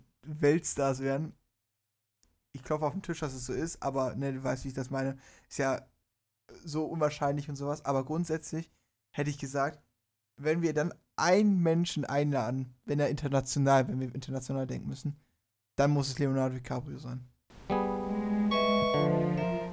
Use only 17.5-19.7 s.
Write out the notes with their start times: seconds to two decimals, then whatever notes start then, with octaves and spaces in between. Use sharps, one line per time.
17.70 G3 B3 G#4
18.06 G#3
18.51 B4 D#5 E5 C#6
18.94 D3 F3
19.38 A#4 E5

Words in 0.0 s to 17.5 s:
Weltstars werden. Ich klopfe auf den Tisch, dass es so ist, aber ne, du weißt, wie ich das meine. Ist ja so unwahrscheinlich und sowas. Aber grundsätzlich hätte ich gesagt, wenn wir dann einen Menschen einladen, wenn er international, wenn wir international denken müssen, dann muss es Leonardo DiCaprio sein.